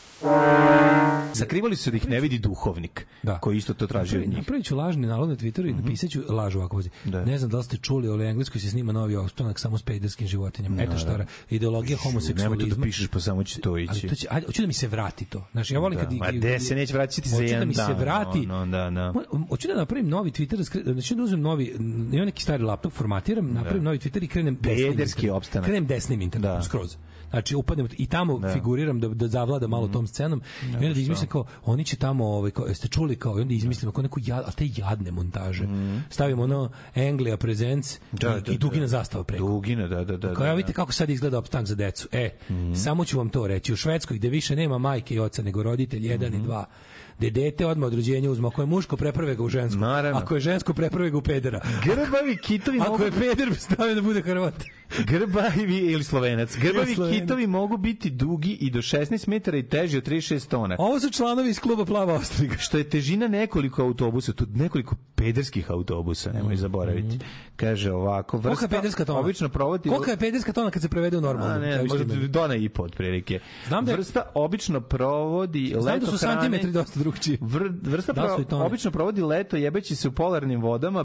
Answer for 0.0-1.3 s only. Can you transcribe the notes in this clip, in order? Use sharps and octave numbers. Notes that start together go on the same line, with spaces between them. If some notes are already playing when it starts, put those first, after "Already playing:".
D3 D#3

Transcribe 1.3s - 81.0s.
Sakrivali su da ih ne vidi duhovnik, Da. koji isto to traži od njih. Napravit ću lažni nalog na Twitteru i napisat ću laž ovako. vozi. Da. Ne znam da li ste čuli, ali u Engleskoj se snima novi ostanak samo s pederskim životinjama. Eto šta ra- ideologija Nemoj to homoseksualizma. da pišeš, pa samo će to Ali ići. to će, ajde, hoću da mi se vrati to. Znači, ja volim Da, kad... ma gde se neće vratiti za Hoću jedan da mi se dan, vrati. ono, da, da. Mo- Hoću da napravim novi Twitter, da znači da uzmem novi, imam neki stari laptop, formatiram, napravim novi Twitter i krenem desnim Pederski opstanak. Krenem desnim internetom, Da. skroz. Znači, upadnem i tamo figuriram da, da zavlada malo tom scenom i onda da izmislim kao, oni će tamo, ovaj, kao, jeste čuli kao, i onda izmislimo kao neku jad, a te jadne montaže. Stavimo ono Anglia Presents Da, i, da, i Dugina da. zastava preko. Dugina, da, da, da. Kao ja da, vidite kako sad izgleda opstank za decu. E, Mhm. samo ću vam to reći. U Švedskoj gde više nema majke i oca nego roditelj jedan Mhm. i dva. Gde dete odmah od rođenja uzme. Ako je muško, preprave ga u žensko. Naravno. Ako je žensko, preprave ga u pedera. Grbavi kitovi Ako mogu je peder, stavio da bude Hrvat. Grbavi ili slovenac. Grbavi Slovenac. kitovi mogu biti dugi i do 16 metara i teži od 36 tona. Ovo su članovi iz kluba Plava Ostriga. Što je težina nekoliko autobusa, tu nekoliko pederskih autobusa, nemoj zaboraviti. Kaže ovako, Kolika je vrsta pederska tona? obično provodi... Kolika je pederska tona kad se prevede u normalno? A ne, možda dona i po otprilike. Znam da je- Vrsta obično provodi Znam da su santimetri dosta drugčiji. Vr, vrsta Da pro- obično provodi leto jebeći se u polarnim vodama.